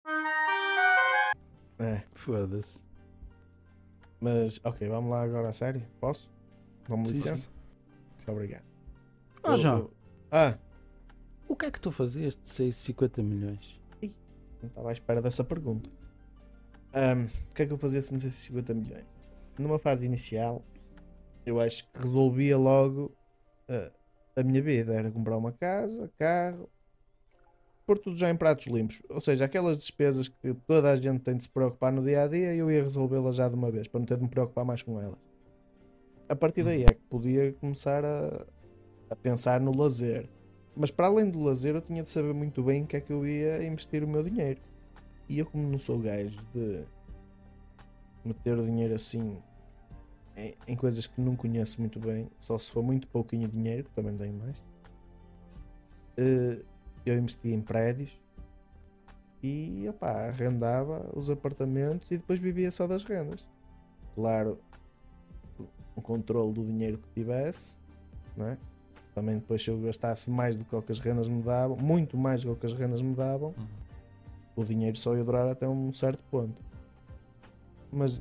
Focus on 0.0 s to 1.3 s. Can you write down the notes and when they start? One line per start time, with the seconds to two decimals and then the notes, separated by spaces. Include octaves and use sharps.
0.07 D#4
0.25 A#5
0.48 G4
0.77 F#5
0.97 C5
1.13 G#5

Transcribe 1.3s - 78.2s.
É. Foda-se. Mas, ok, vamos lá agora a sério? Posso? Dá-me licença? Muito obrigado. Ó Eu- João, eu- Ah, o que é que tu fazias de 650 milhões? Não estava à espera dessa pergunta. Ahm, o que é que eu fazia se dissesse 50 milhões? Numa fase inicial, eu acho que resolvia logo ah, a minha vida. Era comprar uma casa, carro, pôr tudo já em pratos limpos. Ou seja, aquelas despesas que toda a gente tem de se preocupar no dia a dia, eu ia resolvê-las já de uma vez, para não ter de me preocupar mais com elas. A partir daí é que podia começar a, a pensar no lazer. Mas para além do lazer, eu tinha de saber muito bem em que é que eu ia investir o meu dinheiro. E eu, como não sou gajo de meter o dinheiro assim em, em coisas que não conheço muito bem, só se for muito pouquinho dinheiro, que também tenho mais, eh, eu investi em prédios e opá, arrendava os apartamentos e depois vivia só das rendas. Claro, o controle do dinheiro que tivesse, não é? Também depois se eu gastasse mais do que o que as rendas me davam, muito mais do que as rendas me davam, Uhum. o dinheiro só ia durar até um certo ponto. Mas